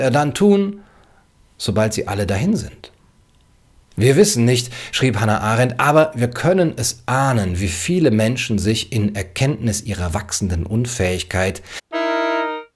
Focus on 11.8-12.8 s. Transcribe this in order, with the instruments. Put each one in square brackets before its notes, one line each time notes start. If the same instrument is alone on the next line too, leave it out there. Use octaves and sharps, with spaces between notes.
[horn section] D#4 A#4 [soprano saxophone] E4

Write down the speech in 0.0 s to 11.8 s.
er dann tun, sobald sie alle dahin sind? Wir wissen nicht, schrieb Hannah Arendt, aber wir können es ahnen, wie viele Menschen sich in Erkenntnis ihrer wachsenden Unfähigkeit,